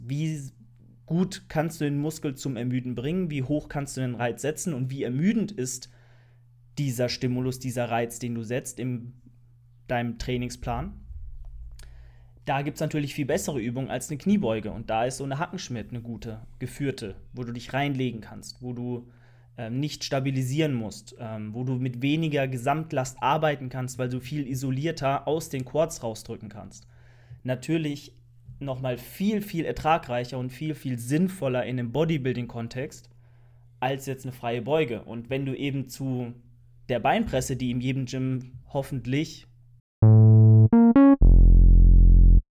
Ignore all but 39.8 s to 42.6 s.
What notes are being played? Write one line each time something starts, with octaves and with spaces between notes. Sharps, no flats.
A2
A#3
C#4
F1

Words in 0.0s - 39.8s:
Wie gut kannst du den Muskel zum Ermüden bringen? Wie hoch kannst du den Reiz setzen? Und wie ermüdend ist dieser Stimulus, dieser Reiz, den du setzt in deinem Trainingsplan? Da gibt es natürlich viel bessere Übungen als eine Kniebeuge. Und da ist so eine Hackenschmidt eine gute, geführte, wo du dich reinlegen kannst, wo du ähm, nicht stabilisieren musst, ähm, wo du mit weniger Gesamtlast arbeiten kannst, weil du viel isolierter aus den Quads rausdrücken kannst. Natürlich noch mal viel, viel ertragreicher und viel, viel sinnvoller in dem Bodybuilding-Kontext als jetzt eine freie Beuge. Und wenn du eben zu der Beinpresse, die in jedem Gym hoffentlich